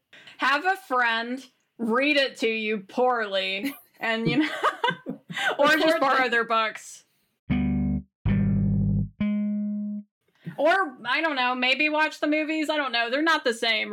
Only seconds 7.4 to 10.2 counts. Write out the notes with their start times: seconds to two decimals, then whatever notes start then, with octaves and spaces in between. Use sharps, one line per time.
7.50 D2 G3 B3
8.25 G#1 B2 G3
9.21 G#3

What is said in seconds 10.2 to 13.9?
or i don't know maybe watch the movies i don't know they're not the same